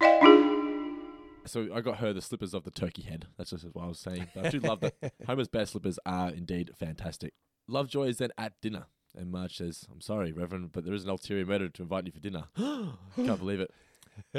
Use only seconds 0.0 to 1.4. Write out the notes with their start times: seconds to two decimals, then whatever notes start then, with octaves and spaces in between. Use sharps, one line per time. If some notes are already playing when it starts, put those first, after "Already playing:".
0.01 E4 D5 D#5 F5 G5
0.21 D4 D#4 F4 G#4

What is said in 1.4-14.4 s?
so I got her the slippers of the turkey head. That's just what I was saying. But I do love that. Homer's bear slippers are indeed fantastic. Lovejoy is then at dinner, and Marge says, "I'm sorry, Reverend, but there is an ulterior motive to invite you for dinner." Can't believe it.